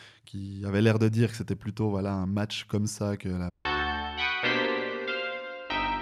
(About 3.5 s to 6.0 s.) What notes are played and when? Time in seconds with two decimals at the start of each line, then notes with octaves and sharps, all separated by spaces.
3.65 D2 F#4 A4 A5 G6
4.17 F#5 G5 B5 C#6 D#6 F#6
4.43 B2 A#3 D4 G4 C5 B6
5.08 C5 F5
5.70 G1 D#4 E5 G5